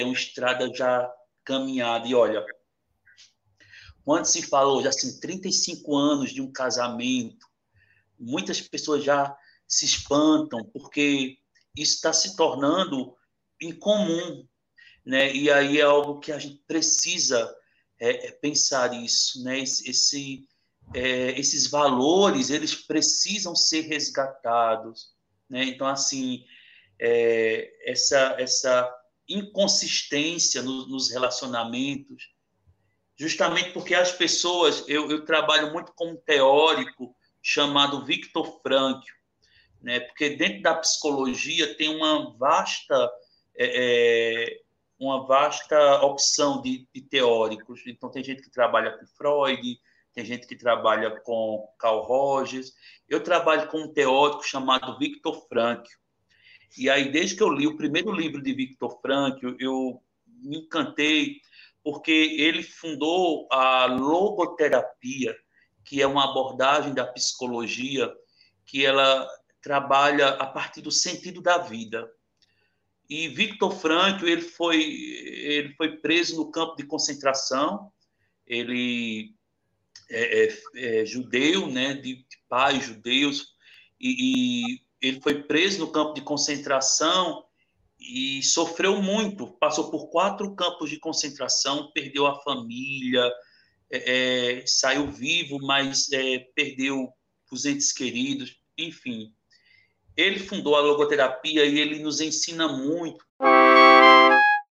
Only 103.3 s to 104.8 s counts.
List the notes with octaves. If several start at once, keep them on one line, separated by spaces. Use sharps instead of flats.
C4 E4 G4 C#6
C#6
C6
G#5